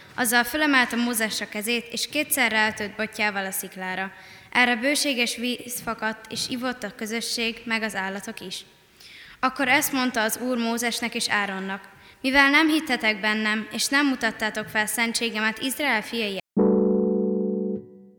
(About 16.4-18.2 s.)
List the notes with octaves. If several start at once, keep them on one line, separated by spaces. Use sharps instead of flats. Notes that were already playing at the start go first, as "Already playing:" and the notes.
G3 A3 D4 F#4 A4 B4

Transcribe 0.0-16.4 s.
Azzal fölemelte Mózes a kezét, és kétszer ráötött botjával a sziklára. Erre bőséges víz fakadt, és ivott a közösség, meg az állatok is. Akkor ezt mondta az Úr Mózesnek és Áronnak. Mivel nem hittetek bennem, és nem mutattátok fel szentségemet Izrael fiai